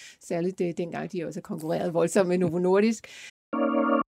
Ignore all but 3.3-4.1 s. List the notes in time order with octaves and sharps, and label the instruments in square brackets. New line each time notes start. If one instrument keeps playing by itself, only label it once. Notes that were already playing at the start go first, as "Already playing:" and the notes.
[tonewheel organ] A#3 C#4 D#4 C#5 D5 F5